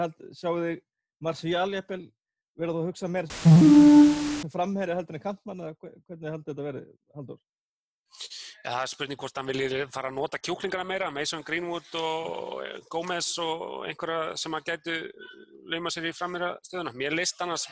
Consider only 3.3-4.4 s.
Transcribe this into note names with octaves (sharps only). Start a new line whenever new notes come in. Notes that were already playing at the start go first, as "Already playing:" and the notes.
E3
D#3
F3
D#4
D4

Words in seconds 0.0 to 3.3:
held, sjáu þið Marcial jafnvel verða þú að hugsa meira